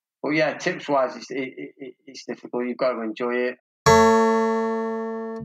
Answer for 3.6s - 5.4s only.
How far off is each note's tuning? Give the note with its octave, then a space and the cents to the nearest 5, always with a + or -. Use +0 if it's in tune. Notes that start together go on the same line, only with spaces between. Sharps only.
A3 +35 C#5 +0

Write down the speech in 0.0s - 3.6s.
but yeah, tips wise, it's, it, it, it's difficult. You've got to enjoy it.